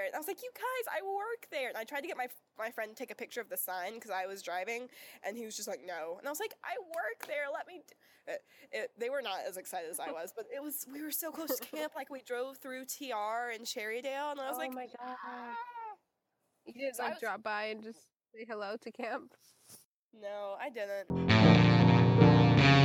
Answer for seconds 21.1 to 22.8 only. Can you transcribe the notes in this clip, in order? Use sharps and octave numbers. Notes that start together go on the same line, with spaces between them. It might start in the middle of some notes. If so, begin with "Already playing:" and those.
Already playing: F1
A2
F2 D3 F3 A#3
A#2
F1
F2 D3 F3 A#3
F1 C#3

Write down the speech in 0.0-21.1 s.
And I was like, you guys, I work there. And I tried to get my my friend to take a picture of the sign because I was driving, and he was just like, no. And I was like, I work there. Let me. It, it, they were not as excited as I was, but it was. We were so close to camp. Like we drove through TR and Cherrydale, and I was like, oh like, my god. "Ah." You didn't like was- drop by and just say hello to camp. No, I didn't.